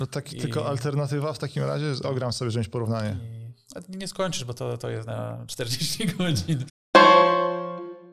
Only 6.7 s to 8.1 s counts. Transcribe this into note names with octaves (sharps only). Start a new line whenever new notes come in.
F3 C5 C#5